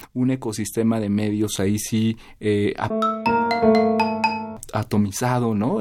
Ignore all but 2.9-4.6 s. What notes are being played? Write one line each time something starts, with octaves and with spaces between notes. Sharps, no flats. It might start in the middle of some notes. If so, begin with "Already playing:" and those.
Already playing: A3
E6
A#3 A#5
F5
A3
F5
A5
A5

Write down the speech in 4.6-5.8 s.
atomizado, ¿no?